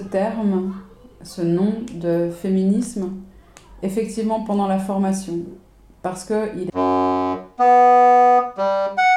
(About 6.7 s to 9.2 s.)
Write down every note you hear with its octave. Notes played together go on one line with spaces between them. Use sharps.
F#2
B3
G3
F#5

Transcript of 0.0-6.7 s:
terme, ce nom de féminisme, effectivement pendant la formation. Parce qu'il